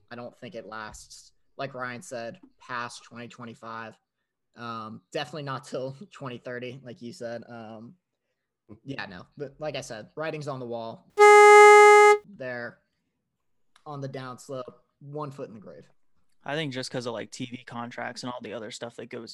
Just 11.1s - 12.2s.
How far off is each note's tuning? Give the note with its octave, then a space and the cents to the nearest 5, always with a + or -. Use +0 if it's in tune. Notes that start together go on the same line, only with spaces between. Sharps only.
G#4 +5